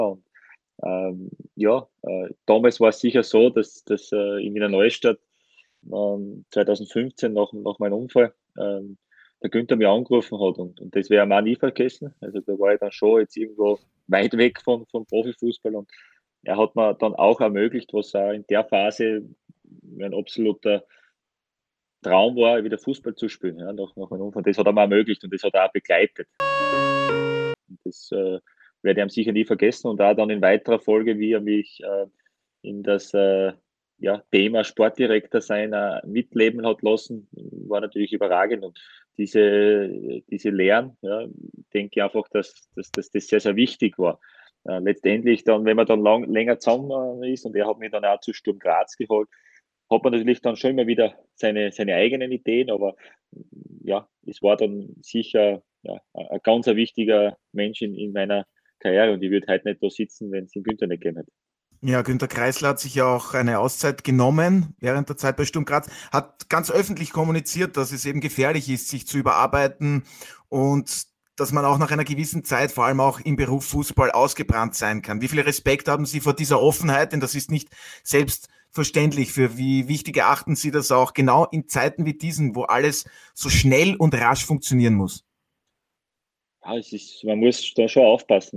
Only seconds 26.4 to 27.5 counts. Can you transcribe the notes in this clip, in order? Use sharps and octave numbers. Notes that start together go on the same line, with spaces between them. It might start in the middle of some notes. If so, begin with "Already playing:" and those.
Already playing: D3 C#5
D4
C#3 C#4
C#3 C#4 A#4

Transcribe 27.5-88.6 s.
Und das äh, werde ich ihm sicher nie vergessen. Und auch dann in weiterer Folge, wie er mich äh, in das äh, ja, Thema Sportdirektor sein äh, mitleben hat lassen, war natürlich überragend. Und diese, diese Lehren, ja, denke ich einfach, dass, dass, dass das sehr, sehr wichtig war. Äh, letztendlich dann, wenn man dann lang, länger zusammen ist und er hat mich dann auch zu Sturm Graz geholt, hat man natürlich dann schon immer wieder seine, seine eigenen Ideen, aber ja, es war dann sicher ja, ein ganz wichtiger Mensch in, in meiner Karriere und ich würde heute nicht da sitzen, wenn es den Günther nicht gegeben hätte. Ja, Günter Kreisler hat sich ja auch eine Auszeit genommen während der Zeit bei Sturm Graz, hat ganz öffentlich kommuniziert, dass es eben gefährlich ist, sich zu überarbeiten und dass man auch nach einer gewissen Zeit, vor allem auch im Beruf Fußball, ausgebrannt sein kann. Wie viel Respekt haben Sie vor dieser Offenheit? Denn das ist nicht selbstverständlich. Für wie wichtig erachten Sie das auch genau in Zeiten wie diesen, wo alles so schnell und rasch funktionieren muss? Ja, es ist, man muss da schon aufpassen.